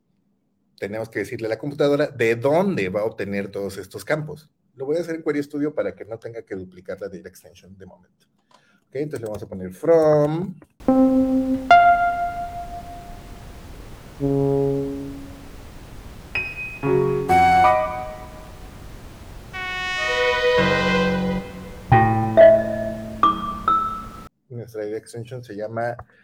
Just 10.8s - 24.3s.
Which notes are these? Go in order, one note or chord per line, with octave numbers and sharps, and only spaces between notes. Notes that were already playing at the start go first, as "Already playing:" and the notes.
C4
F5
C#3
D#7
C#3 F#3
F2 F#5
D#5 B5 D6
F#4
B4 D#5
F#1 C5
A2 F#4 G5
D#5 E5
D6
E6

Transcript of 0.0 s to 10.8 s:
Tenemos que decirle a la computadora de dónde va a obtener todos estos campos. Lo voy a hacer en Query Studio para que no tenga que duplicar la data extension de momento. Entonces le vamos a poner from.